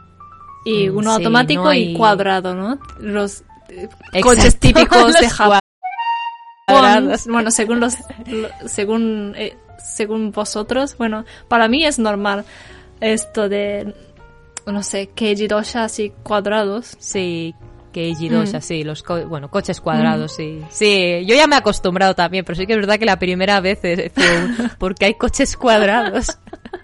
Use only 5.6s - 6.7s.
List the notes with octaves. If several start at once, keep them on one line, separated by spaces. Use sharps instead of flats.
F#5
G5
A#5